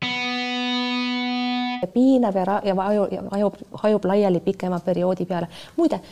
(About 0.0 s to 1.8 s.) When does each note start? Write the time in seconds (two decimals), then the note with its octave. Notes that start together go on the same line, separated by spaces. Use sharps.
0.03 B3